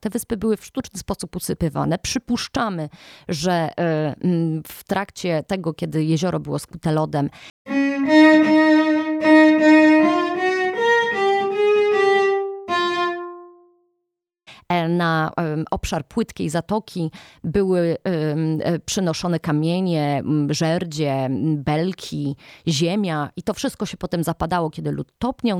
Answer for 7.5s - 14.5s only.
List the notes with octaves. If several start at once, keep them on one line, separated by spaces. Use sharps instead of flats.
C#4
D#4
D#4
D#4
D#4
F4
F#4
A#4
G4
G#4
G4
F4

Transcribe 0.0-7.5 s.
Te wyspy były w sztuczny sposób usypywane. Przypuszczamy, że y, w trakcie tego, kiedy jezioro było skute lodem,